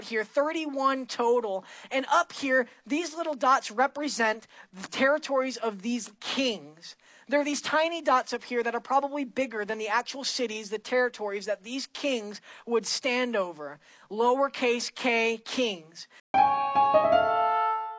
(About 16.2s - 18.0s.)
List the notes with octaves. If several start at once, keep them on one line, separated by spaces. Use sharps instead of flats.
G5
C#5 G#5
G#5
D#5
E5
A4 F5